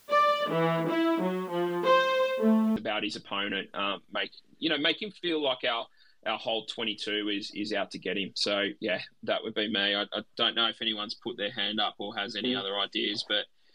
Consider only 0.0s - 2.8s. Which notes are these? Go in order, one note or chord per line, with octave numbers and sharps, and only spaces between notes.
D5
E3
E4
F#3
F3
C5
A3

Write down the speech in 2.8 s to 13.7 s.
about his opponent. Um, make you know, make him feel like our our whole 22 is is out to get him. So yeah, that would be me. I, I don't know if anyone's put their hand up or has any mm. other ideas, but